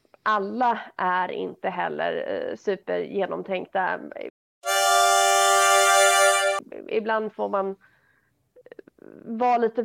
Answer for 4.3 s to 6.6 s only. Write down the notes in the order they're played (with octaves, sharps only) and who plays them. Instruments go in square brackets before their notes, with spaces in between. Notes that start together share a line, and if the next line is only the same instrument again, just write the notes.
[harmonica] G4 D5 F5